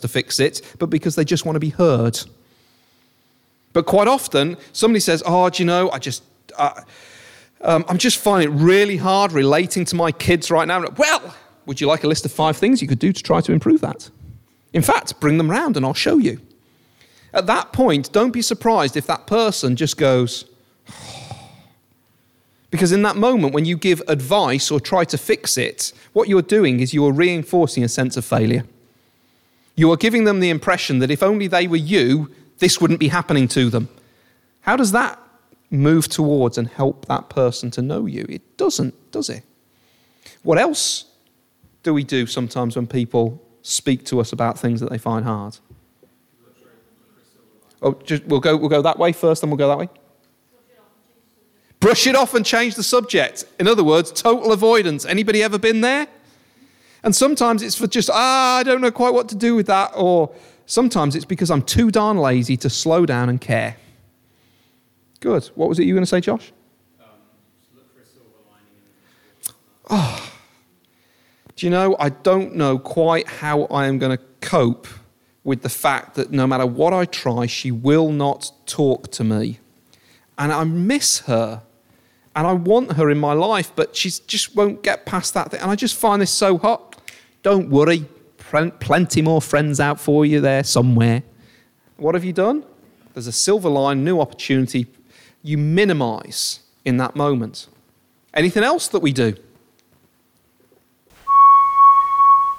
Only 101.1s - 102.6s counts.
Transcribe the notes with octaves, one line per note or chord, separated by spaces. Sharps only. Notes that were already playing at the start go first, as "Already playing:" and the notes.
C#6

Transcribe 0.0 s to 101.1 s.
to fix it, but because they just want to be heard. But quite often, somebody says, Oh, do you know, I just. Uh, um, I'm just finding it really hard relating to my kids right now. Well, would you like a list of five things you could do to try to improve that? In fact, bring them round and I'll show you. At that point, don't be surprised if that person just goes, because in that moment, when you give advice or try to fix it, what you're doing is you are reinforcing a sense of failure. You are giving them the impression that if only they were you, this wouldn't be happening to them. How does that move towards and help that person to know you? It doesn't, does it? What else do we do sometimes when people speak to us about things that they find hard? Oh, just, we'll, go, we'll go that way first, then we'll go that way. Brush it off and change the subject. In other words, total avoidance. Anybody ever been there? And sometimes it's for just, ah, I don't know quite what to do with that. Or sometimes it's because I'm too darn lazy to slow down and care. Good. What was it you were going to say, Josh? Um, oh. Do you know, I don't know quite how I am going to cope with the fact that no matter what I try, she will not talk to me. And I miss her. And I want her in my life, but she just won't get past that thing. And I just find this so hot. Don't worry, plenty more friends out for you there somewhere. What have you done? There's a silver line, new opportunity. You minimize in that moment. Anything else that we do?